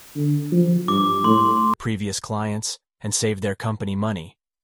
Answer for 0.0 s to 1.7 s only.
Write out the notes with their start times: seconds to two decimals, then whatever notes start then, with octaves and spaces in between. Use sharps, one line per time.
0.16 D3
0.52 F3
0.88 G2 D6
1.24 A2 C6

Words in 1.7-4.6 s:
previous clients and saved their company money,